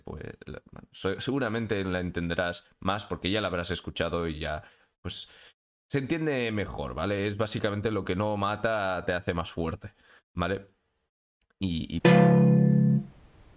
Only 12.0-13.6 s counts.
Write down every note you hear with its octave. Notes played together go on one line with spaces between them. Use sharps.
C#2 F3 F4 B4